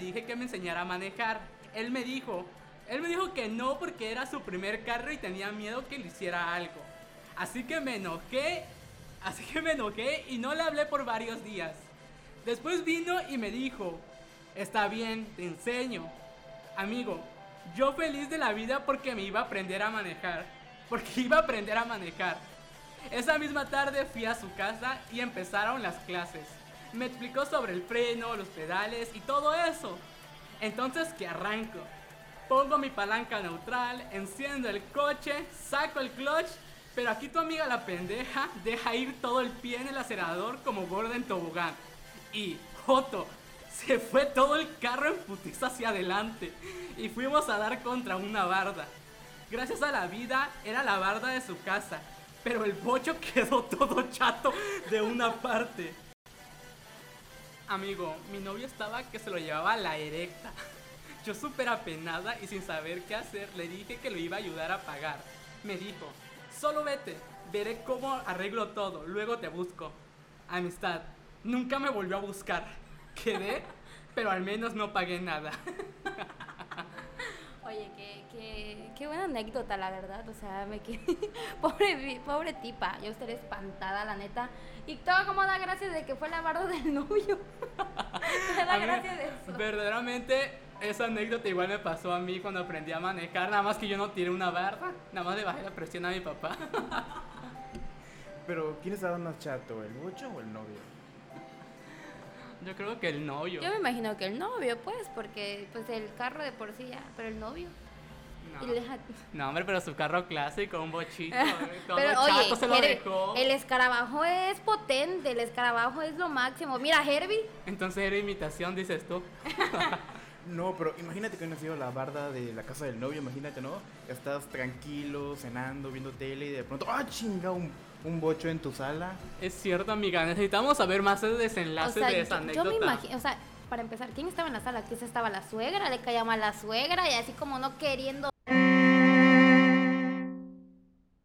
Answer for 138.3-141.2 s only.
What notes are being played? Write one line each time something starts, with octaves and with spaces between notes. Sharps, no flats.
F#3 C4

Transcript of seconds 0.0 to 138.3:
dije que me enseñara a manejar. Él me dijo, él me dijo que no porque era su primer carro y tenía miedo que le hiciera algo. Así que me enojé, así que me enojé y no le hablé por varios días. Después vino y me dijo, está bien, te enseño. Amigo, yo feliz de la vida porque me iba a aprender a manejar. Porque iba a aprender a manejar. Esa misma tarde fui a su casa y empezaron las clases. Me explicó sobre el freno, los pedales y todo eso. Entonces que arranco. Pongo mi palanca neutral, enciendo el coche, saco el clutch pero aquí tu amiga la pendeja deja ir todo el pie en el acelerador como gorda en tobogán. Y, Joto, se fue todo el carro en putiza hacia adelante. Y fuimos a dar contra una barda. Gracias a la vida, era la barda de su casa. Pero el bocho quedó todo chato de una parte. Amigo, mi novio estaba que se lo llevaba a la erecta. Yo súper apenada y sin saber qué hacer, le dije que lo iba a ayudar a pagar. Me dijo, Solo vete, veré cómo arreglo todo, luego te busco. Amistad, nunca me volvió a buscar. Quedé, pero al menos no pagué nada. Oye, qué, qué, qué buena anécdota, la verdad. O sea, me quedé. pobre, pobre tipa. Yo estaré espantada, la neta. Y todo como da gracias de que fue la barda del novio. Me da gracias de eso. Verdaderamente, esa anécdota igual me pasó a mí cuando aprendí a manejar. Nada más que yo no tiré una barra. Nada más le bajé la presión a mi papá. Pero, ¿quién estaba más chato, el bocho o el novio? Yo creo que el novio. Yo me imagino que el novio, pues, porque pues el carro de por sí ya, pero el novio. No. No, hombre, pero su carro clásico, un bochito. eh, Todo Pero chato oye, se lo dejó. el escarabajo es potente, el escarabajo es lo máximo. Mira, Herbie, Entonces era imitación, dices tú. No, pero imagínate que no ha sido la barda de la casa del novio, imagínate, ¿no? Estás tranquilo, cenando, viendo tele y de pronto, ¡ah, chinga! Un, un bocho en tu sala. Es cierto, amiga. Necesitamos saber más de o desenlace sea, de esa yo, yo anécdota. me imagino, o sea, para empezar, ¿quién estaba en la sala? Quizás estaba la suegra, le caía mal la suegra y así como no queriendo